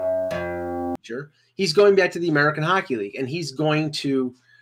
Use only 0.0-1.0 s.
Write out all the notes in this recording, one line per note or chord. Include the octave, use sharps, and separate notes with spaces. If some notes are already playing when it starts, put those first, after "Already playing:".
Already playing: F#2
F2